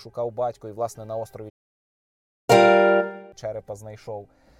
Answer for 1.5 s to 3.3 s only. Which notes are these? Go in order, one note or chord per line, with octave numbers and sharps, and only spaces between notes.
G3 F4 A#4 F5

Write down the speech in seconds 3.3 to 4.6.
Черепа знайшов.